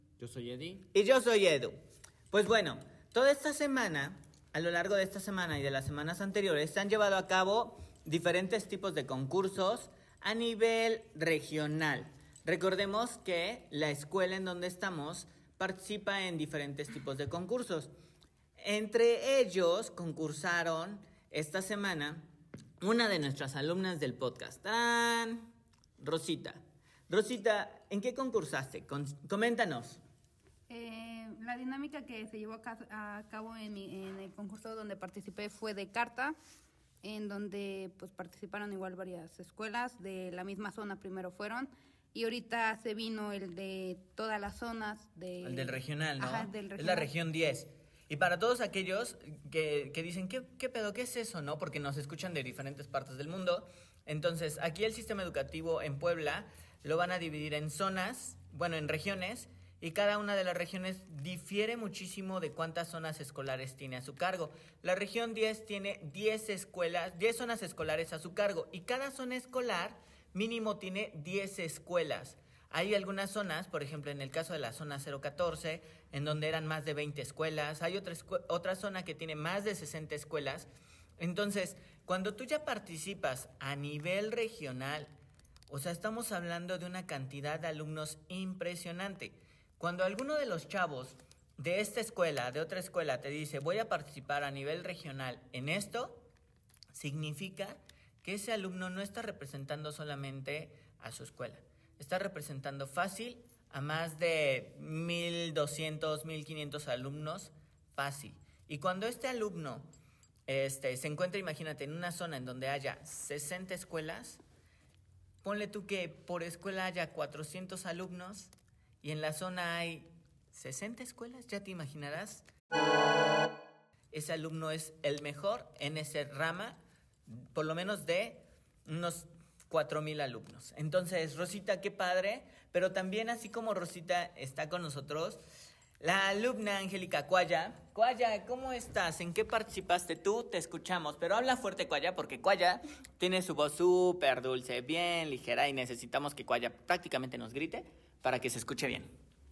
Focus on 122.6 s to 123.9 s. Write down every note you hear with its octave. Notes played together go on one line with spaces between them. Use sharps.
D3 D#3 A3 B4 G#5 F#6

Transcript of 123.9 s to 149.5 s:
ese alumno es el mejor en ese rama, por lo menos de unos 4.000 alumnos. Entonces, Rosita, qué padre, pero también así como Rosita está con nosotros, la alumna Angélica Cuaya. Cuaya, ¿cómo estás? ¿En qué participaste tú? Te escuchamos, pero habla fuerte Cuaya porque Cuaya tiene su voz súper dulce, bien ligera y necesitamos que Cuaya prácticamente nos grite para que se escuche bien.